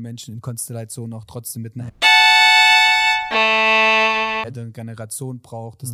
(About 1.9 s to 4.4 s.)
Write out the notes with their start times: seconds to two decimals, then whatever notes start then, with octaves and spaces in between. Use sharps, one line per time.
2.02 F#5 A5
3.32 A3